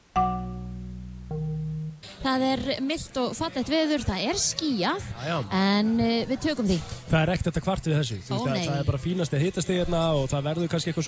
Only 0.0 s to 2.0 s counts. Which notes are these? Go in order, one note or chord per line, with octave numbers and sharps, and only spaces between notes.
B1 F#3 F#5 D6
D#3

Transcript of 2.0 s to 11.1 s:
það er mildt og fallegt veður, það er já. en uh, við tökum því. Það er ekkert að kvart við þessu. Ó, það, það er bara fínast að hitast þig hérna og það verður kannski eitthvað